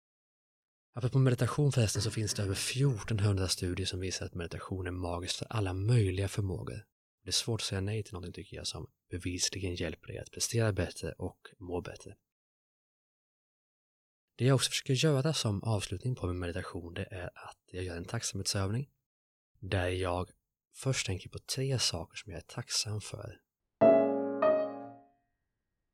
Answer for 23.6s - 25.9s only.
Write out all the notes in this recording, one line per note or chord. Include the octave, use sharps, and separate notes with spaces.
A#2 G#3 C#4 E5
D#5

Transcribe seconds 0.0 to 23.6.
Apropå meditation förresten så finns det över 1400 studier som visar att meditation är magiskt för alla möjliga förmågor. Det är svårt att säga nej till någonting tycker jag som bevisligen hjälper dig att prestera bättre och må bättre. Det jag också försöker göra som avslutning på min meditation det är att jag gör en tacksamhetsövning där jag först tänker på tre saker som jag är tacksam för